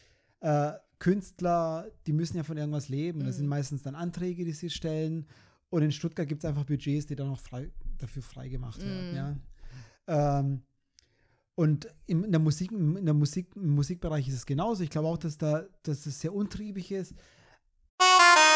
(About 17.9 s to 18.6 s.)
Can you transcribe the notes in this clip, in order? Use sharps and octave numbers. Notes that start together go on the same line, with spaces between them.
F#4
F4
D#4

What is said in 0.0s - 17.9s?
äh, Künstler, die müssen ja von irgendwas leben. Das Mhm. sind meistens dann Anträge, die sie stellen. Und in Stuttgart gibt es einfach Budgets, die dann auch frei, dafür freigemacht Mhm. werden. Ja. Ähm, und in, in der Musik, in der Musik, im Musikbereich ist es genauso. Ich glaube auch, dass da, dass es sehr untriebig ist.